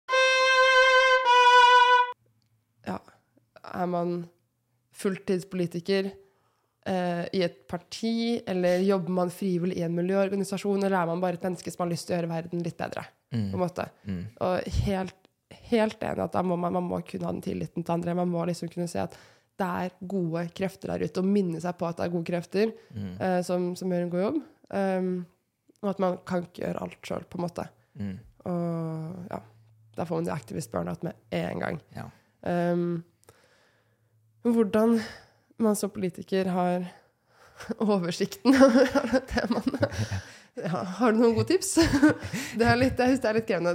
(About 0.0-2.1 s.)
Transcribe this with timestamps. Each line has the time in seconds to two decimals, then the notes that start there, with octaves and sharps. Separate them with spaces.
0.11 C5
1.26 B4